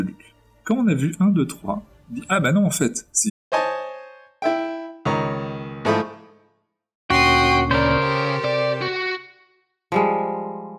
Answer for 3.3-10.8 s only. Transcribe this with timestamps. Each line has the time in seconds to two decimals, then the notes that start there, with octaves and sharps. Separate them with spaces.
3.52 C5 C#5 D#5 G#5 A5
4.42 E4 E5 G5
5.05 C#2 D#3 C#5 A#5
5.85 G#2 F3 A3 E4 B5 D#6
7.10 D2 A#2 C#4 F#4 G5 C6 D#6
7.71 C#3 A#4 C5 D5
8.03 G4 A4
8.44 C3 D5
8.82 F#4
9.92 F3 G3 G#3